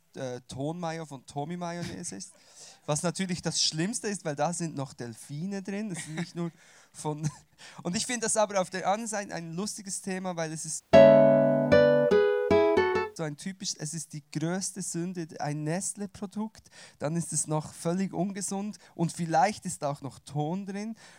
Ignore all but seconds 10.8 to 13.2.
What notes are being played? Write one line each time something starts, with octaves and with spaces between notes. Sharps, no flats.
D3 G#3 B3 C#5 E5
B4 D5
G#4 B4
E4 G#4
F#4 A4
A4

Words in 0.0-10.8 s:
äh, Tonmayo von Tommy Mayonnaise ist. Was natürlich das Schlimmste ist, weil da sind noch Delfine drin. Das ist nicht nur von. Und ich finde das aber auf der anderen Seite ein lustiges Thema, weil es ist